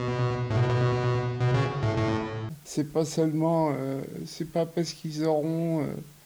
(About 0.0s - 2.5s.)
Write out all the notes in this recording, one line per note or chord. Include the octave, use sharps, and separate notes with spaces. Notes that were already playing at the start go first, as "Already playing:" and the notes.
Already playing: B2
A2
B2
B2
B2
C#3
A2
A2